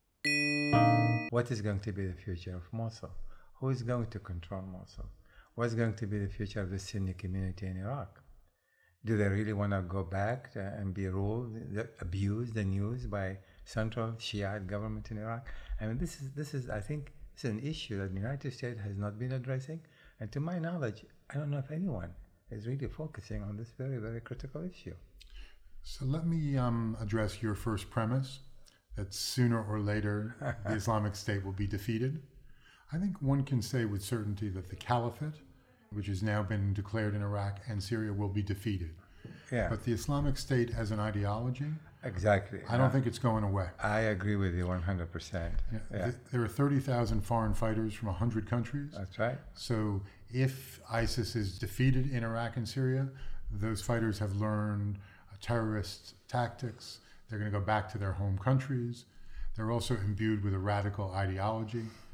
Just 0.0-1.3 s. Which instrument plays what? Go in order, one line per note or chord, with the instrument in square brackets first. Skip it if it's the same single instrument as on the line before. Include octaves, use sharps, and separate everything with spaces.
[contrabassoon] D3 [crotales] B6 D#7
[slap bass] A#2 C4 [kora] A#3 D#4